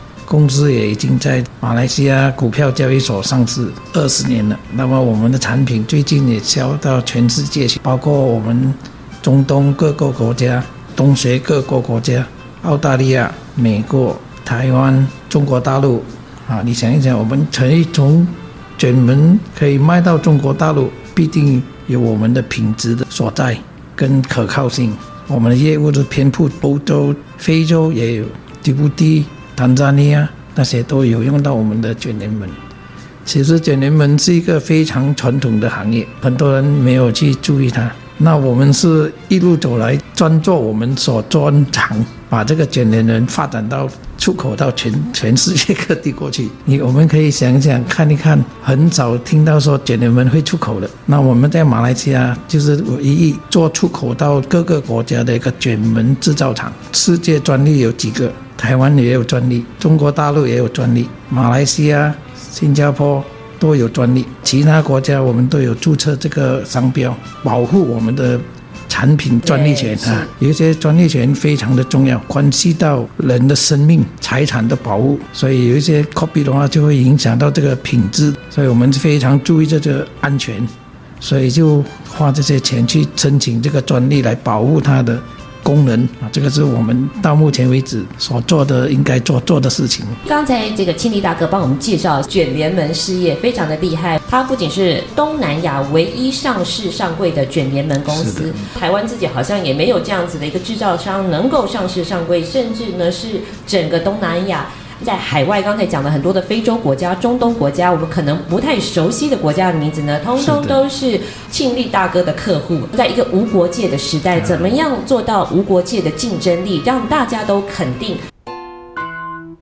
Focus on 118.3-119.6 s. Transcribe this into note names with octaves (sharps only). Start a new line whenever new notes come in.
B3 F4 A5
E3 E4 C6 F#6